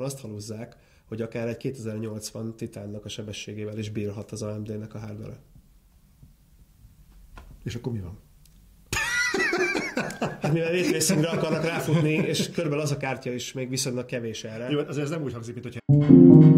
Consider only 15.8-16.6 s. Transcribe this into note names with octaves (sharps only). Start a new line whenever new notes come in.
D3
F3 C4
D#3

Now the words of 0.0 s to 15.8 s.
azt halúzzák, hogy akár egy 2080 titánnak a sebességével is bírhat az AMD-nek a hardware És akkor mi van? Hát mivel raytracingre akarnak ráfutni, és körülbelül az a kártya is még viszonylag kevés erre. Jó, azért ez nem úgy hangzik, mintha